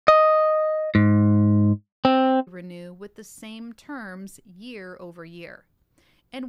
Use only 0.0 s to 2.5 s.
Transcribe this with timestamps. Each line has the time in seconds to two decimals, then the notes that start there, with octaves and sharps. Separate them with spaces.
0.08 D#5
0.95 G#2
2.05 C4